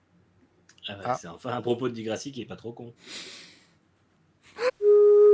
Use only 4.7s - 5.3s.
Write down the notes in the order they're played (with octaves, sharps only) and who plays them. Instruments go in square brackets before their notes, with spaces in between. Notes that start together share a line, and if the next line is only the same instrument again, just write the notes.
[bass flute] G#4